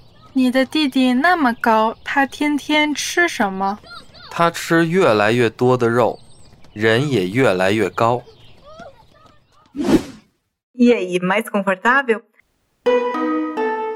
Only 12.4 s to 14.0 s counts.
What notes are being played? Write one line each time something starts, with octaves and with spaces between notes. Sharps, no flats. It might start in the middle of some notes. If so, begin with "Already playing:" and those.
B4
D#4
A4